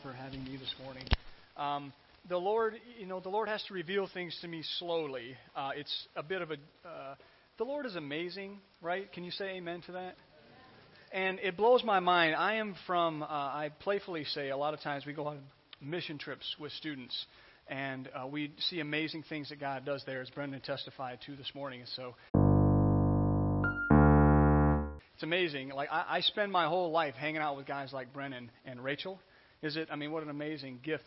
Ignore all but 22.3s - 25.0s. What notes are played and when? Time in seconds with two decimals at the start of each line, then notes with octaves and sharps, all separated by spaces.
22.34 G1
23.64 F6
23.90 D2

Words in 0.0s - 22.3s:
for having me this morning. Um, the Lord, you know, the Lord has to reveal things to me slowly. Uh, it's a bit of a. Uh, the Lord is amazing, right? Can you say amen to that? And it blows my mind. I am from. Uh, I playfully say a lot of times we go on mission trips with students, and uh, we see amazing things that God does there, as Brendan testified to this morning. So